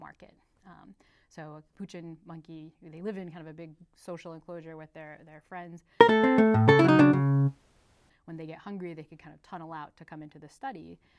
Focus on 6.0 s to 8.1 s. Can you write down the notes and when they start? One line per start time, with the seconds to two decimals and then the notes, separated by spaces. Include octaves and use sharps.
6.01 A#4
6.09 A3 A4
6.24 C4
6.38 A3
6.54 A2
6.68 C#3 A4
6.79 E4
6.84 F#3 D#4
6.99 C#3 D4
7.13 C#3